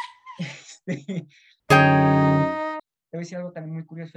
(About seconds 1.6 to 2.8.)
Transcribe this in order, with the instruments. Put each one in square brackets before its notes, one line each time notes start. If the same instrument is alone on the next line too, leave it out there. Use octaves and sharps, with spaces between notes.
[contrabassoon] F#2 [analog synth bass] D3 [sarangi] D#4 [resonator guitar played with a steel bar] G#4 C#5 G5